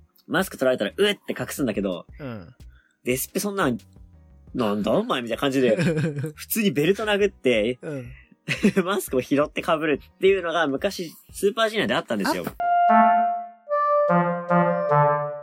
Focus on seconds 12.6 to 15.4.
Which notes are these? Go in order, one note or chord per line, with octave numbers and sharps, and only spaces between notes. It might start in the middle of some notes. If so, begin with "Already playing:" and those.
Already playing: F5
A3
D5
F3
F3 D5
D3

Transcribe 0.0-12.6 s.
マスク取られたら、うえって隠すんだけど、うん。デスペそんなん、なんだお前みたいな感じで、普通にベルト殴って、うん。マスクを拾って被るっていうのが昔、スーパージュニアであったんであすよっ。